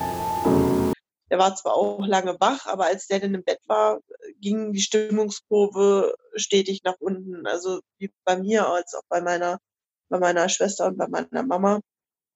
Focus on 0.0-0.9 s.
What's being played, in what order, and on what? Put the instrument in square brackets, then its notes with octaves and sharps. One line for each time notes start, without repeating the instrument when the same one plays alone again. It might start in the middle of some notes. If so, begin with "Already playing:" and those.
Already playing: [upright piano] F2 F3 G#5 A5
F1 E2 C#3 F#3 A3